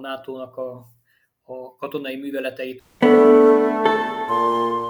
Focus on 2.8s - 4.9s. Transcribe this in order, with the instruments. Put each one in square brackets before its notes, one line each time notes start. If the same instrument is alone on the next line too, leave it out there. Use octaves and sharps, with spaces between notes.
[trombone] A3 [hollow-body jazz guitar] B3 D4 [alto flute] A4
[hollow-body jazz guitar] A4 [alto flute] A5
[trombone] A#2 [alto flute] C6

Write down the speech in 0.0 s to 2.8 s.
NATO-nak a a katonai műveleteit,